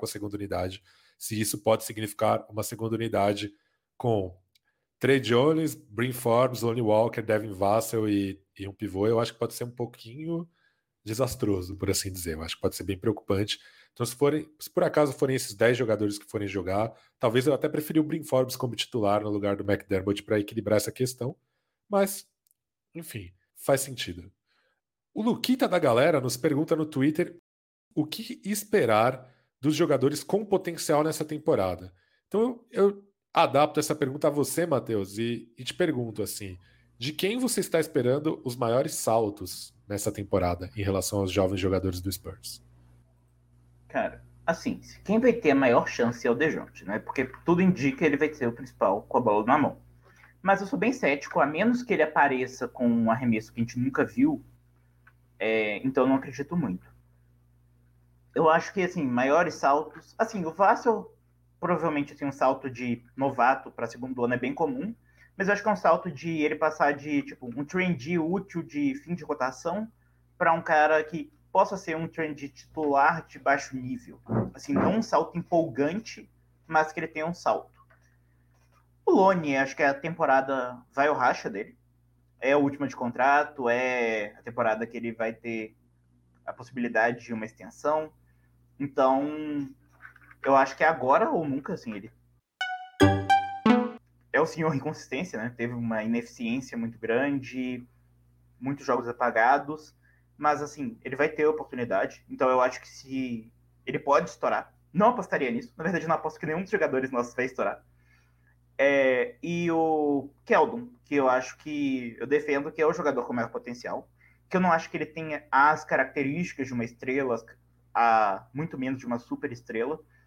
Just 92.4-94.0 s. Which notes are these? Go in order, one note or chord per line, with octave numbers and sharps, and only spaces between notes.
F#5
G2 D4 G4 G#6
G5
A3 B3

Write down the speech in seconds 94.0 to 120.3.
é o senhor inconsistência, né? Teve uma ineficiência muito grande, muitos jogos apagados, mas assim, ele vai ter oportunidade. Então eu acho que se ele pode estourar, não apostaria nisso. Na verdade, não aposto que nenhum dos jogadores nossos vai estourar. É, e o Keldon, que eu acho que eu defendo que é o jogador com maior potencial, que eu não acho que ele tenha as características de uma estrela, a muito menos de uma super estrela,